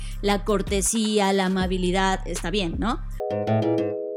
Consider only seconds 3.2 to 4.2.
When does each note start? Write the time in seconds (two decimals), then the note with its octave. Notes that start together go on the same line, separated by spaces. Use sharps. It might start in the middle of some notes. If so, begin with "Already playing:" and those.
Already playing: G#4 B4 D#5 F#5
3.30 G#2
3.47 A2
3.62 A#2 G#4 B4 D#5
3.78 G#2